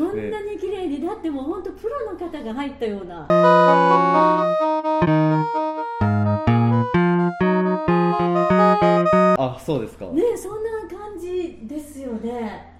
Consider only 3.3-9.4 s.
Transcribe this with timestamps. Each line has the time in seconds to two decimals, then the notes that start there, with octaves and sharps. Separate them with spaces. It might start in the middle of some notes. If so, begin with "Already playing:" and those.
Already playing: F3 D#5
3.43 B4
3.67 C#4
3.90 F#4
4.13 D#4
4.37 D#5
4.60 D#4
4.83 D#4
5.02 F3
5.07 D#3 D#4
5.30 A#4
5.54 D#4
5.77 A#4
6.01 G#2 F5
6.25 D#4
6.47 A#2 G#4
6.71 B4
6.94 F3 F5
7.18 F5
7.41 F#3 D#4
7.65 D#4
7.88 F3 G#4
8.12 F4
8.19 F3
8.35 D#5
8.50 F#3
8.58 G#4
8.82 F3 D#5
9.05 D#5
9.13 F#3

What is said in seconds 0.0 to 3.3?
こんなに綺麗にだってもう本当プロの方が入ったような。